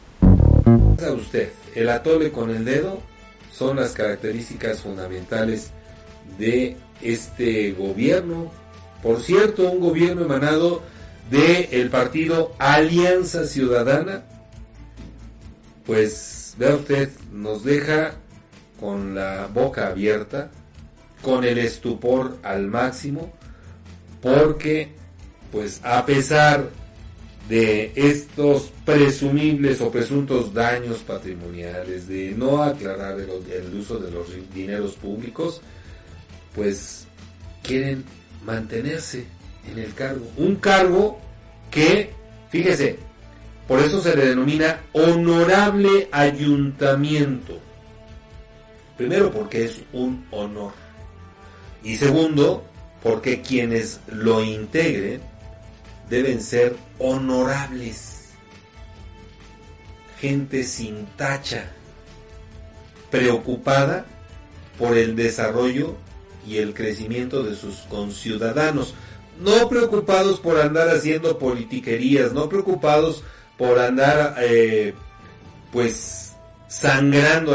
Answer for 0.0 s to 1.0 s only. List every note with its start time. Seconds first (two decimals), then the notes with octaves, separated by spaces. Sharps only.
0.22 G1 F#2
0.38 D1
0.67 A#2
0.79 G#1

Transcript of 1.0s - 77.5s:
sabe usted, el atole con el dedo son las características fundamentales de este gobierno por cierto, un gobierno emanado del el partido Alianza Ciudadana, pues vea usted, nos deja con la boca abierta, con el estupor al máximo, porque pues a pesar de estos presumibles o presuntos daños patrimoniales, de no aclarar el uso de los dineros públicos, pues quieren mantenerse en el cargo. Un cargo que, fíjese, por eso se le denomina honorable ayuntamiento. Primero porque es un honor. Y segundo, porque quienes lo integren deben ser honorables. Gente sin tacha, preocupada por el desarrollo y el crecimiento de sus conciudadanos. No preocupados por andar haciendo politiquerías, no preocupados por andar eh, pues sangrando